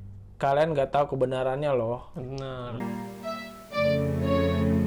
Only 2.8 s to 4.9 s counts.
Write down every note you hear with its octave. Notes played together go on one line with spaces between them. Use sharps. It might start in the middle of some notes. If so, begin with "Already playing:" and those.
Already playing: A#2 G3 A#3
E5
F2 C#3 F3 A3 D5
C#5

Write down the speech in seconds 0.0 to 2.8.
Kalian nggak tahu kebenarannya loh. Benar.